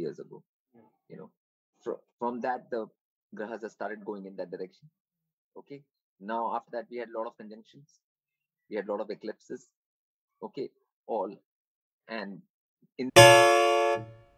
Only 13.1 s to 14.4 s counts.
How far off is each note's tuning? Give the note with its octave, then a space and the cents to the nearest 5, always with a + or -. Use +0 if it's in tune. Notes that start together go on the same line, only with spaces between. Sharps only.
F4 +0 A4 +0 C#5 +35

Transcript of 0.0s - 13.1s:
years ago, you know, fro- from that the grahas have started going in that direction. Okay, now after that we had a lot of conjunctions, we had a lot of eclipses. Okay, all, and in